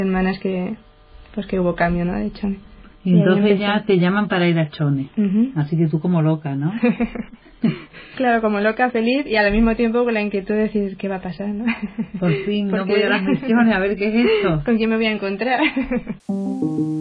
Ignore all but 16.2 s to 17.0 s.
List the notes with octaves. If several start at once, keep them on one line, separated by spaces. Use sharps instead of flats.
G3
C4
D#3
D#3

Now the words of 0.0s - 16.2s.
hermanas que, pues que hubo cambio, ¿no? De Chone. Y, entonces ya te llaman para ir a Chone. Así que tú como loca, ¿no? claro, como loca, feliz y al mismo tiempo con la inquietud de decir qué va a pasar, ¿no? Por fin, no voy a las misiones, a ver qué es esto. ¿Con quién me voy a encontrar?